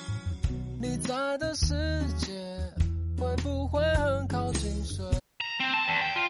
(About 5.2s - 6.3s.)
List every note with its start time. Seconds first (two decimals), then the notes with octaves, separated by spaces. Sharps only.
5.41 A#5
5.60 C4
5.74 A5
5.88 E2
6.01 G5
6.15 F4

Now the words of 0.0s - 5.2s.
你在的世界会不会很靠近水